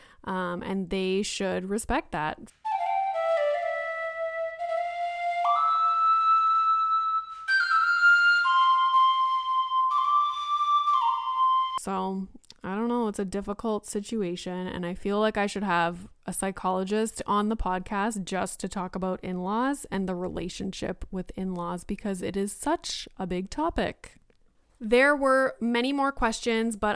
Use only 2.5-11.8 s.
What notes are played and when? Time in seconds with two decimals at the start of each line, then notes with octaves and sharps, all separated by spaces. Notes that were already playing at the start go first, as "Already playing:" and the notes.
2.65 A5
2.72 G5
2.79 F5
2.86 G5
3.13 E5
3.37 D5
3.54 F5
3.62 E5
4.59 F5
4.68 E5
4.77 F5
5.45 D6
5.56 E6
7.48 G6
7.60 F6
7.71 E6
7.84 F6
8.45 C6
8.93 C6
9.91 D6
9.98 C6
10.05 D6
10.87 D6
10.94 C6
11.01 A#5
11.08 C6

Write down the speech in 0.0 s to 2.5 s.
Um, and they should respect that.